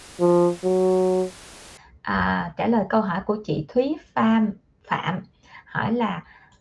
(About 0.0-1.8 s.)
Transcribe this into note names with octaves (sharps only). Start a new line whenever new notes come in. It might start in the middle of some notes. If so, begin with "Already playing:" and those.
F3
F#3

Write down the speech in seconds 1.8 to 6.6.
À, trả lời câu hỏi của chị Thúy Phạm Phạm. Hỏi là